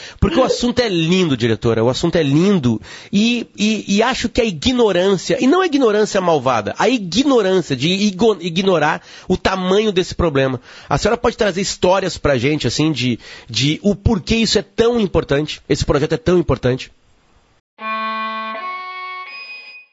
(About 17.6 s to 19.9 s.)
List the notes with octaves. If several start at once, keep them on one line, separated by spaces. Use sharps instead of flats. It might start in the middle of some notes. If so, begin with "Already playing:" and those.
A3
F#4
D#7